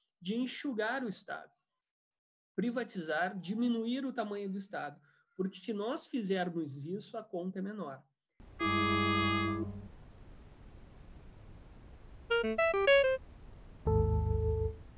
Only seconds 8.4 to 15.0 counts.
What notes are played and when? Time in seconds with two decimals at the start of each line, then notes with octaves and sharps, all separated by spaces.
8.60 G2 G#3 E4 G#4 D6
12.31 A#4
12.43 A3
12.58 E5
12.74 G4
12.87 C#5
13.04 C5
13.85 A1 D#2 G#2 A4